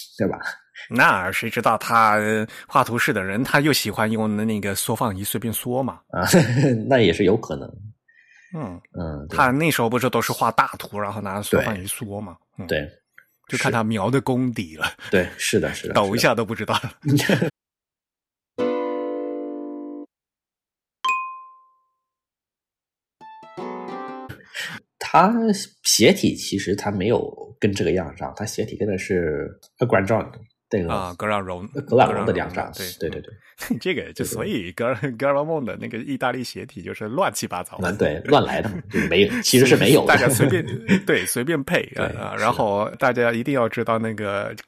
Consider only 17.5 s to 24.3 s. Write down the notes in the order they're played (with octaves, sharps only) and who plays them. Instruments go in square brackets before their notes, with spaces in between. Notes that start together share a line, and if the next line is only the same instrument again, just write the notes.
[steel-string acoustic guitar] B3 D4 F4 A4 B4
[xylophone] C6 D#7
[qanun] A5
E5
F#3 G#3 B3 A4
C4 D4 G4
C4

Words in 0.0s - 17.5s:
对吧？那谁知道他画图室的人，他又喜欢用的那个缩放仪随便缩嘛？啊，那也是有可能。嗯嗯，他那时候不是都是画大图，然后拿缩放仪缩嘛？对，就看他描的功底了。对，是的，是的，抖一下都不知道。